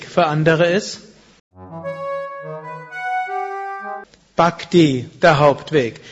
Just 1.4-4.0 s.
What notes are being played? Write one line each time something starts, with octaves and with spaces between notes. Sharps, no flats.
F#2
E3
C#5
D#3
B4
F#5
G4
G#3